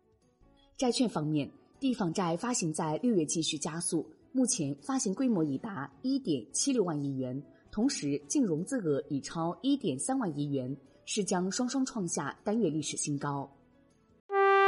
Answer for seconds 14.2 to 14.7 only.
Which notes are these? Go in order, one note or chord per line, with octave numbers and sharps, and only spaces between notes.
G4